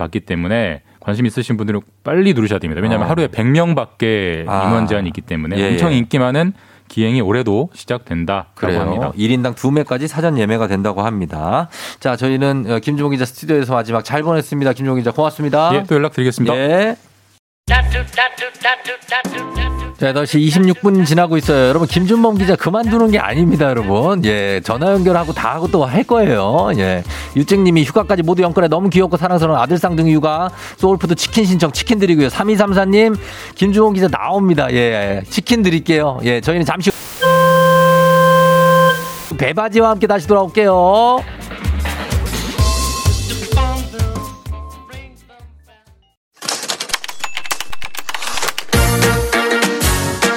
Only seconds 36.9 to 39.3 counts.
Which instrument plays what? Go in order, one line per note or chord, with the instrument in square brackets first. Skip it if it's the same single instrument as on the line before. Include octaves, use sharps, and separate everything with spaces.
[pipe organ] E3 C5 C6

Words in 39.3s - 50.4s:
후 배바지와 함께 다시 돌아올게요.